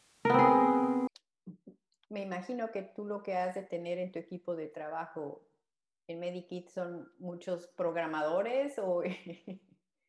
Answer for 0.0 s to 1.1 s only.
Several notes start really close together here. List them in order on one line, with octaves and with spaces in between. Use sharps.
A#4 B3 C4 G#4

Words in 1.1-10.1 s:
Me imagino que tú lo que has de tener en tu equipo de trabajo en Medikit son muchos programadores o